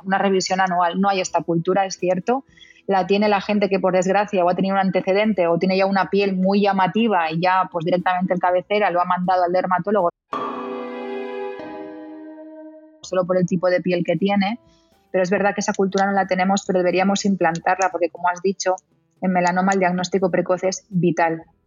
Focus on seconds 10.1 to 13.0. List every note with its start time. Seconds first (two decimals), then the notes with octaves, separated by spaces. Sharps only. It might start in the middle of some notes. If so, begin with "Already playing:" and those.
10.33 B3 C#4 E4 G4 G#4 B4 D6
11.59 D#4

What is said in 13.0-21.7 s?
solo por el tipo de piel que tiene. Pero es verdad que esa cultura no la tenemos, pero deberíamos implantarla porque como has dicho, en melanoma el diagnóstico precoz es vital.